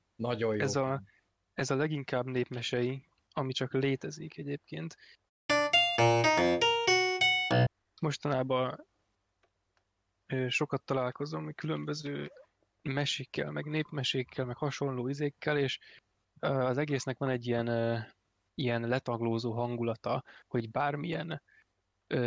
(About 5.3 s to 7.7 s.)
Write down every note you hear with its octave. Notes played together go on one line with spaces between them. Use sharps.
D4
F5
A#2
D#4
F2
A#4
F#4
F#5
B1